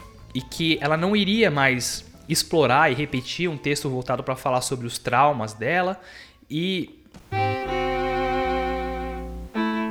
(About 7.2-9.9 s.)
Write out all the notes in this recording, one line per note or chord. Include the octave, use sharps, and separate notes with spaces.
G#2 C4 G4
G1 C4 F#4
A#1
A3 E4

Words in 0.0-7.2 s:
e que ela não iria mais explorar e repetir um texto voltado para falar sobre os traumas dela e,